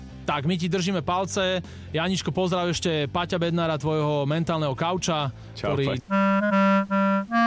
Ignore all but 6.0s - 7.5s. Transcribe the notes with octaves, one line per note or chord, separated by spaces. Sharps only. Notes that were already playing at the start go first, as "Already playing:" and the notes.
G3
G#3
G3
G3
A#3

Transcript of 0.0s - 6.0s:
Tak, my ti držíme palce. Janičko, pozdrav ešte Paťa Bednára, tvojho mentálneho kauča, Čau, ktorý Paťo.